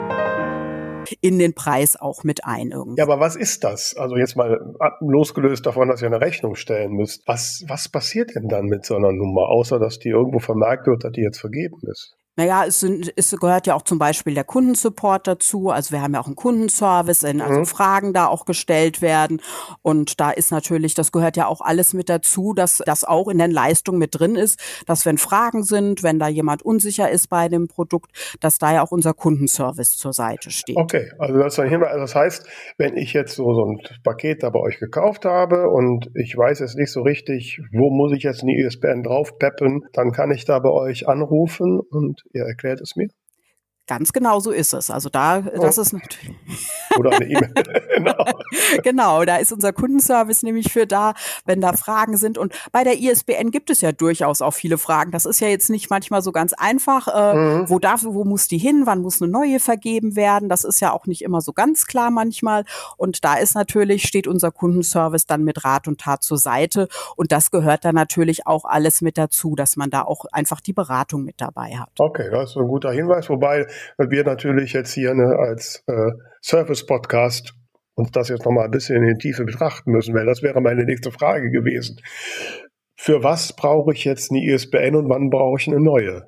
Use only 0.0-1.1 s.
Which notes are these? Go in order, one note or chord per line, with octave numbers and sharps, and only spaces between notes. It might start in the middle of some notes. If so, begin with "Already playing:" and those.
Already playing: A#1 G#2 F3 G#4 A#4
C5
D#5
C5
D#2 D#3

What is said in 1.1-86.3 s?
in den Preis auch mit ein. Irgendwie. Ja, aber was ist das? Also jetzt mal losgelöst davon, dass ihr eine Rechnung stellen müsst. Was, was passiert denn dann mit so einer Nummer, außer dass die irgendwo vermerkt wird, dass die jetzt vergeben ist? Naja, es, sind, es gehört ja auch zum Beispiel der Kundensupport dazu. Also wir haben ja auch einen Kundenservice, in also mhm. Fragen da auch gestellt werden. Und da ist natürlich, das gehört ja auch alles mit dazu, dass das auch in den Leistungen mit drin ist, dass wenn Fragen sind, wenn da jemand unsicher ist bei dem Produkt, dass da ja auch unser Kundenservice zur Seite steht. Okay, also das, das heißt, wenn ich jetzt so, so ein Paket da bei euch gekauft habe und ich weiß jetzt nicht so richtig, wo muss ich jetzt eine ISBN draufpeppen, dann kann ich da bei euch anrufen und ihr erklärt es mir. Ganz genau so ist es. Also da, oh. das ist natürlich. Oder eine E-Mail. genau. genau, da ist unser Kundenservice nämlich für da, wenn da Fragen sind. Und bei der ISBN gibt es ja durchaus auch viele Fragen. Das ist ja jetzt nicht manchmal so ganz einfach. Äh, mhm. Wo darf, wo muss die hin? Wann muss eine neue vergeben werden? Das ist ja auch nicht immer so ganz klar manchmal. Und da ist natürlich, steht unser Kundenservice dann mit Rat und Tat zur Seite. Und das gehört dann natürlich auch alles mit dazu, dass man da auch einfach die Beratung mit dabei hat. Okay, das ist ein guter Hinweis. Wobei weil wir natürlich jetzt hier ne, als äh, Service-Podcast uns das jetzt nochmal ein bisschen in die Tiefe betrachten müssen, weil das wäre meine nächste Frage gewesen. Für was brauche ich jetzt eine ISBN und wann brauche ich eine neue?